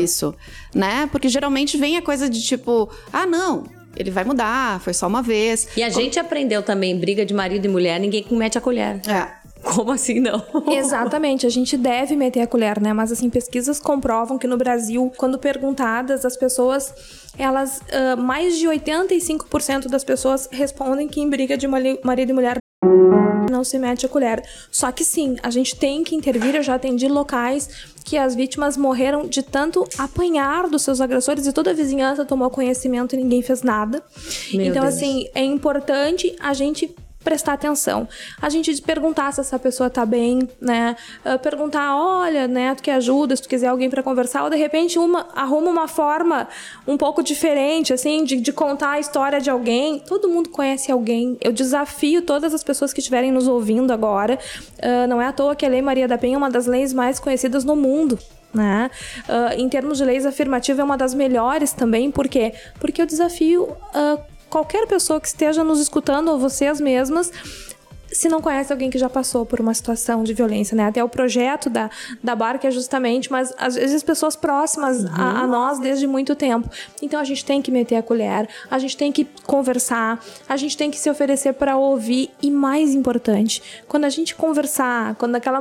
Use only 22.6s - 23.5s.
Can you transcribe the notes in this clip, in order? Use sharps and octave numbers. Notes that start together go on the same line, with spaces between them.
F#3
G#3